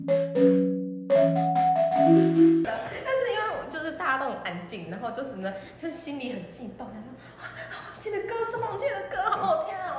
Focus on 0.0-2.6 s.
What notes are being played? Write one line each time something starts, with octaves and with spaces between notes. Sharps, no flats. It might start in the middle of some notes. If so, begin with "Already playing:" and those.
Already playing: E3 C#4
C#5
F#3 C#4 B4
C#5
E3 C#4 E5
F#5
F#5
E5
F#5
E3 C#4 E5
E4
F#4
E4